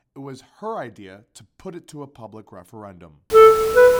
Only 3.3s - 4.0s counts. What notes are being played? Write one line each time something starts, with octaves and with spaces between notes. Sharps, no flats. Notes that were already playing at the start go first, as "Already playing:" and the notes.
A4
B4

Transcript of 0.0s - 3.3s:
it was her idea to put it to a public referendum.